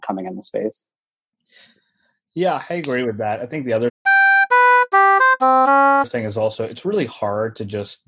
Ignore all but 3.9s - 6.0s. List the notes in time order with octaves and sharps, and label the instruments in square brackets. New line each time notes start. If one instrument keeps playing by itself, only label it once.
[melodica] G5
B4
G4
C5
C4
C#4